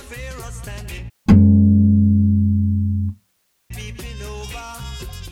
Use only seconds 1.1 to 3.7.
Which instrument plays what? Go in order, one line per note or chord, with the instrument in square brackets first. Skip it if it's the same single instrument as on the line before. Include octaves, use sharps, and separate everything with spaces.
[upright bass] F#2 G#3